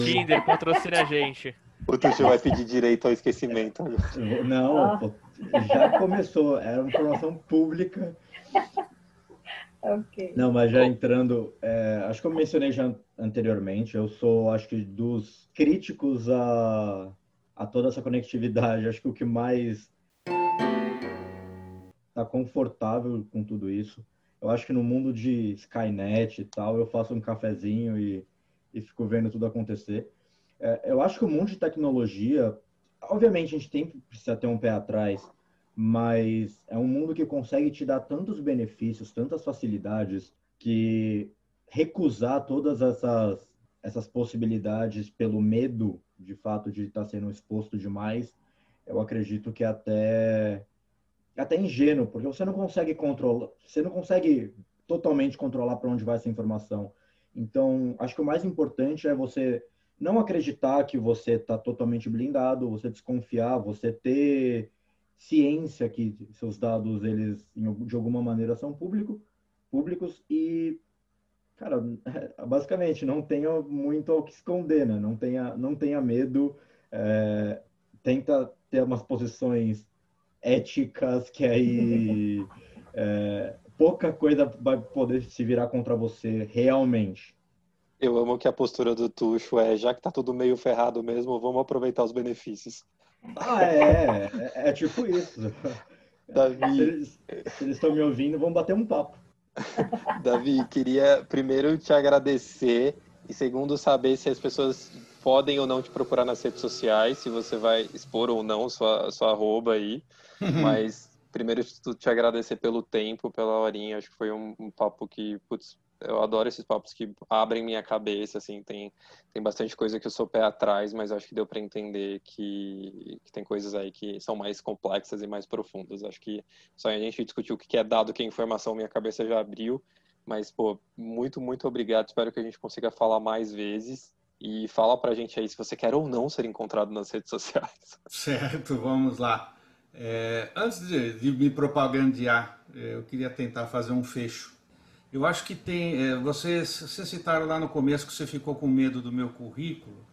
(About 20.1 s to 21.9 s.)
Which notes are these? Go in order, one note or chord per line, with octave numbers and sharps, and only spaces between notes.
F3 A5
A3 B3 C4 F#4 G4
F#2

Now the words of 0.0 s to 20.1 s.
Tinder, patrocina a gente. O Tuxo vai pedir direito ao esquecimento. Não, Ah. pô, já começou, era uma informação pública. Ok. Não, mas já entrando, é, acho que eu mencionei já anteriormente, eu sou, acho que dos críticos a, a toda essa conectividade, acho que o que mais